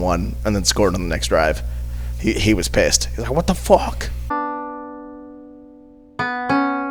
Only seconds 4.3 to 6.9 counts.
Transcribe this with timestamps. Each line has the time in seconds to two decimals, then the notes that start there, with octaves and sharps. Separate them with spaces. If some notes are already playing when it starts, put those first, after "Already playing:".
Already playing: B3 D4
6.19 B3
6.49 C#4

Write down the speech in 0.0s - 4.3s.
one and then scored on the next drive. He he was pissed. He's like, "What the fuck?"